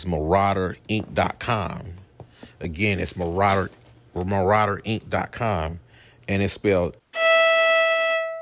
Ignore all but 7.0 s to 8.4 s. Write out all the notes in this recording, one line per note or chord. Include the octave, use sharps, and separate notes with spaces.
E5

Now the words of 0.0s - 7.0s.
marauderinc.com. Again, it's marauder marauderinc.com and it's spelled